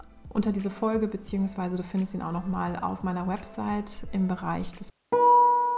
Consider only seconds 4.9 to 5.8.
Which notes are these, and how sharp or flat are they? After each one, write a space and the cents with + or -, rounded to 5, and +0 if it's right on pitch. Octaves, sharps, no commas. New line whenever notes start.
B4 -35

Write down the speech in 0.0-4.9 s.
unter diese Folge, beziehungsweise du findest ihn auch nochmal auf meiner Website im Bereich des